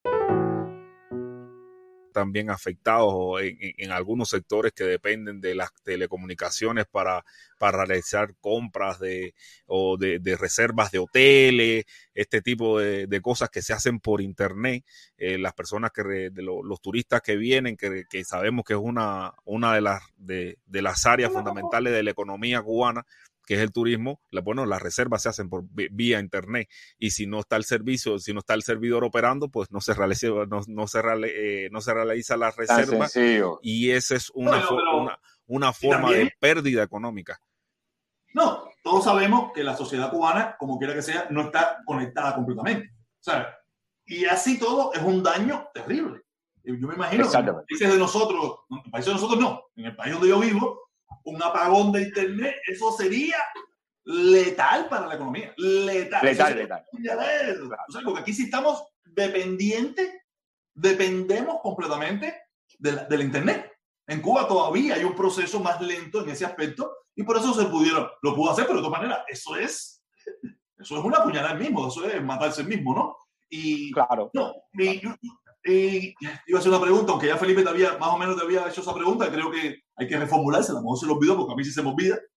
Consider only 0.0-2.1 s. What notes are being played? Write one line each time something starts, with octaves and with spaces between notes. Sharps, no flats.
B4
A4
G4
A2 E3 F#4
B2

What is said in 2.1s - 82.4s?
también afectados en, en, algunos sectores que dependen de las telecomunicaciones para, para realizar compras de, o de, de reservas de hoteles, este tipo de, de, cosas que se hacen por internet. Eh, las personas que, de lo, los turistas que vienen, que, que, sabemos que es una, una de, las, de, de las áreas fundamentales de la economía cubana, que es el turismo, bueno, las reservas se hacen por vía internet y si no está el servicio, si no está el servidor operando, pues no se realiza, no, no se, eh, no se realiza la reserva y esa es una, una, una, forma de pérdida económica. No, todos sabemos que la sociedad cubana, como quiera que sea, no está conectada completamente. Y así todo es un daño terrible. Yo me imagino que en países de nosotros, en países de nosotros no, en el país donde yo vivo, un apagón de Internet, eso sería letal para la economía. Letal. Letal, letal. O sea, porque aquí sí estamos dependientes, dependemos completamente del, del Internet. En Cuba todavía hay un proceso más lento en ese aspecto y por eso se pudieron, lo pudo hacer, pero de todas maneras, eso es, eso es una puñalada mismo, eso es matarse el mismo, ¿no? Y claro. No, y iba a hacer una pregunta, aunque ya Felipe te había, más o menos te había hecho esa pregunta, creo que hay que reformularse, a lo mejor se lo olvidó, porque a mí sí se me olvida.